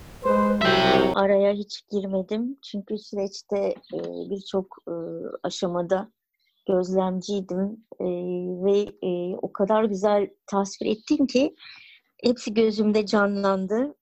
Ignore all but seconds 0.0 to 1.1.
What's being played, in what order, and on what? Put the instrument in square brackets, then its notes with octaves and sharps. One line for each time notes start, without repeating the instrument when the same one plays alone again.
[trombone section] G#3 C5 [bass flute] B4
[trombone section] C2 [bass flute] F#3 [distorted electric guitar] E5 G5